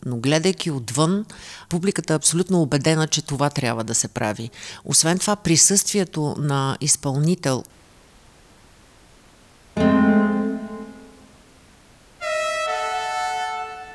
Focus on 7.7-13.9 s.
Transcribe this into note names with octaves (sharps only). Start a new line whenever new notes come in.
G#3 A3 C4
D#5 E5
A4 F#5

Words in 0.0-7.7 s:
но гледайки отвън, публиката е абсолютно убедена, че това трябва да се прави. Освен това, присъствието на изпълнител,